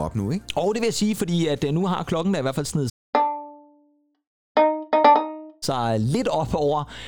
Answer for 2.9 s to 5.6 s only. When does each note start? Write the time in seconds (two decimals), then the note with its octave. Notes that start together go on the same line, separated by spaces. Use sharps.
3.15 D4
4.57 D#4
4.93 D#4
5.04 D4
5.16 D#4